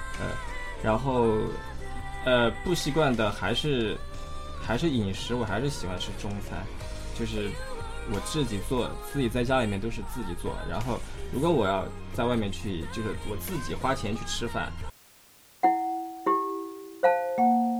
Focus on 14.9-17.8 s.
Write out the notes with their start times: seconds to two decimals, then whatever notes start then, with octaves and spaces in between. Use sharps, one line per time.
15.63 E4 F#5
16.26 E4 G4
17.03 C5 F5 A5
17.38 A#3 F#5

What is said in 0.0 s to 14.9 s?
呃，然后呃不习惯的还是还是饮食，我还是喜欢吃中餐，就是我自己做，自己在家里面都是自己做，然后。如果我要在外面去，就是我自己花钱去吃饭，